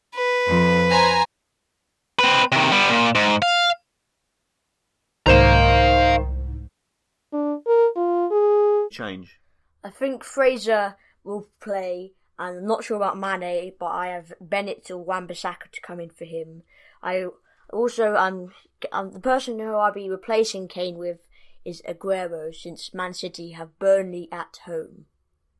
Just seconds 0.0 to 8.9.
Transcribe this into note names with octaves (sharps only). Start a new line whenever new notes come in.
B4
F2
C5 G#5 A#5
C4 B4
C3 D#3
G3 B3
A#2
G#2
F5
C2 G#2 D#3 C5 F5 A#5 E7
D4
A#4
F4
G#4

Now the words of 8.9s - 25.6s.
change? I think Fraser will play, and I'm not sure about Mane, but I have Bennett or Wan-Bissaka to come in for him. I also, um, um, the person who I'll be replacing Kane with is Aguero, since Man City have Burnley at home.